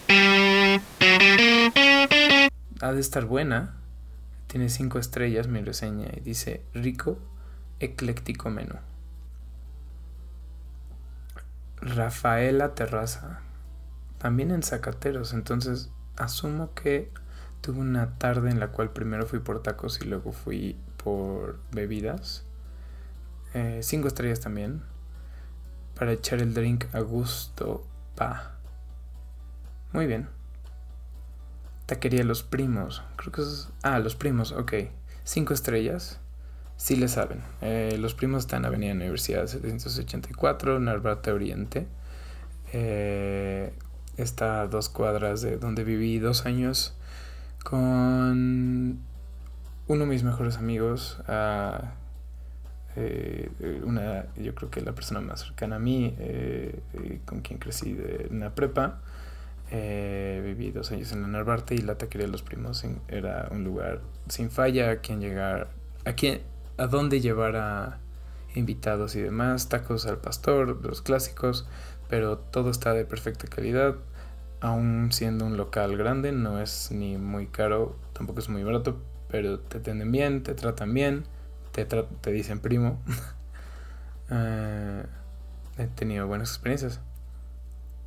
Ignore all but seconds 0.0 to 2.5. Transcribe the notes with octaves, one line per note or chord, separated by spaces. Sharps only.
G3
F#3
G3
A#3
C#4
D4
C#4